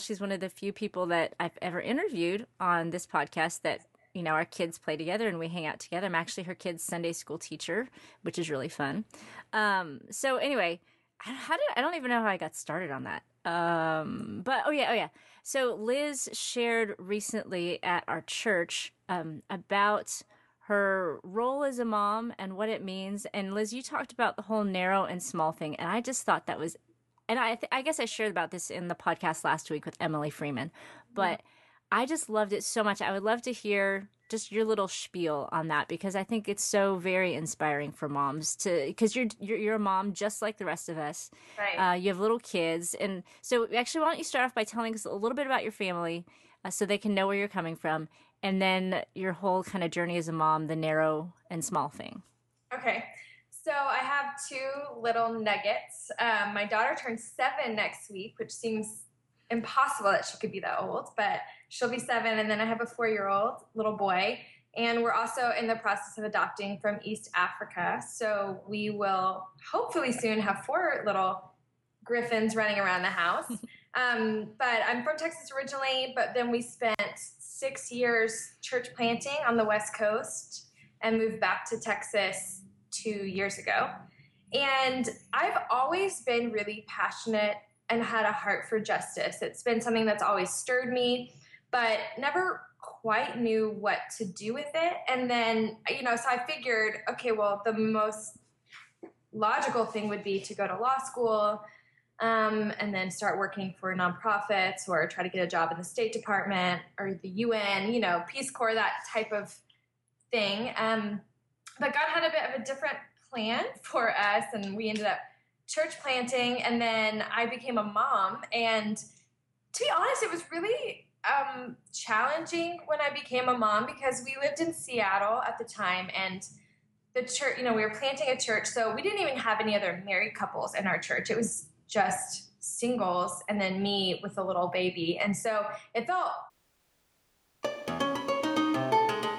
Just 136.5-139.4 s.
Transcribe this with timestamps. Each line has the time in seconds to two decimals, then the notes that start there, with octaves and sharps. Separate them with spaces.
137.65 D5
137.88 E2
138.00 C#4
138.15 B5
138.28 C#5
138.43 D#4
138.56 D#4
138.74 C3
138.92 A4
139.09 G#3
139.23 G#3